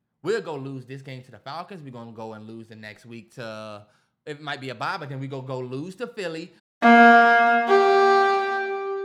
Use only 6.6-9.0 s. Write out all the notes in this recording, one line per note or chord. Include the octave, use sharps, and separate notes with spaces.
A#3
G4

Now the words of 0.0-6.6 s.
We'll go lose this game to the Falcons. We're gonna go and lose the next week to it might be a bye, but then we go go lose to Philly.